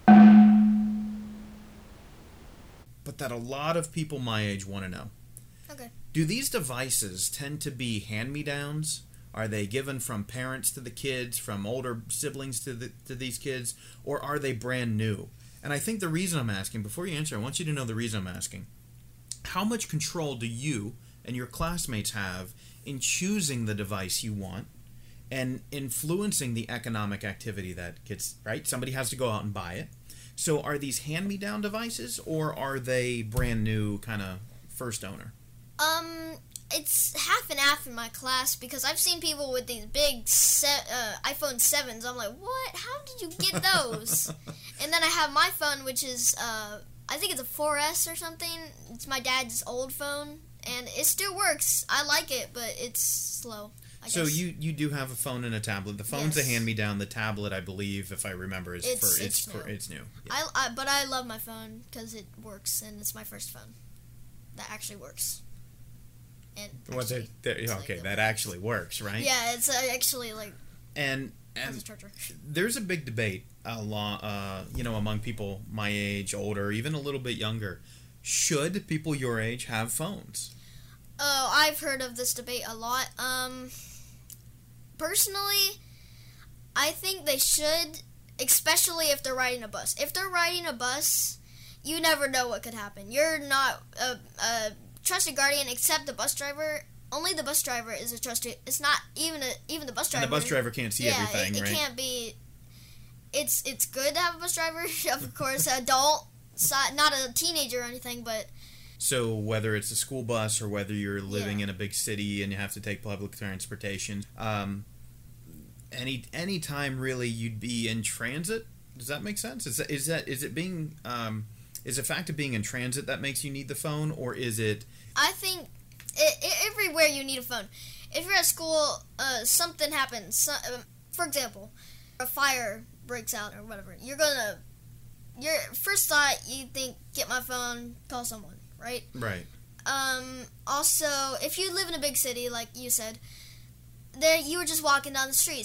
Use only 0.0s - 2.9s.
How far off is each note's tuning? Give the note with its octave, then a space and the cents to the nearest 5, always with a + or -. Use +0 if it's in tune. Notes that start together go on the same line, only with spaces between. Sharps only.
G#3 +35